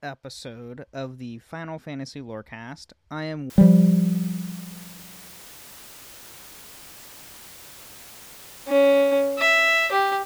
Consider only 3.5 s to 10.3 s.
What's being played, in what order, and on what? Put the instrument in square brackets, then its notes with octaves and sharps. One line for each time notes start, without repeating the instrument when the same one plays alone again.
[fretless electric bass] F3 G3
[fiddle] C#4
E5
G4